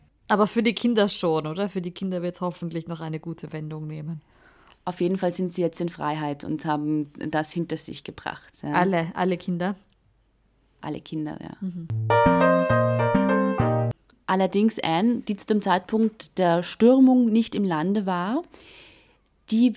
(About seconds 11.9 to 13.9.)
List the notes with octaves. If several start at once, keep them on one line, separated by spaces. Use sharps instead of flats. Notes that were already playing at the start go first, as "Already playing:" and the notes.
Already playing: A2
A#4 D5
F3 C4
C5 D#5
A#2 C5 D#5
A#4 D5
G3 C4
A4 C5
A#2 D#4 G4